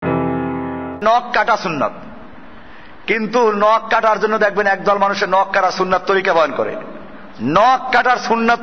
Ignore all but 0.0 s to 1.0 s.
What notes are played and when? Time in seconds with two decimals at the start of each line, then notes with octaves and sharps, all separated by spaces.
0.02 F2 C3 E3